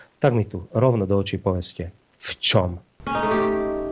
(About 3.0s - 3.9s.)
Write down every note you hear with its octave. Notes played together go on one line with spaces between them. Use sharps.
C#4
D#4
A3
G4